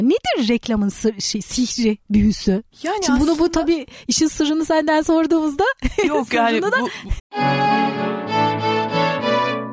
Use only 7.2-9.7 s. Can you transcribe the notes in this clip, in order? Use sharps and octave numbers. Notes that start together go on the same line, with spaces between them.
C#3 F#3 B3 D4 G#4
D3 F#3 A3 C#4
C#3 F#3 A3 D4
A2 E3 A3 D4 A4
E3 A3 D4 A4
E3 B3 D4 A4 C#5
B2 A3 C#4 B4 D5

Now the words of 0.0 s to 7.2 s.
Nedir reklamın sır, şey, sihri, büyüsü? Yani Şimdi aslında... bunu bu tabii işin sırrını senden sorduğumuzda yok yani bu,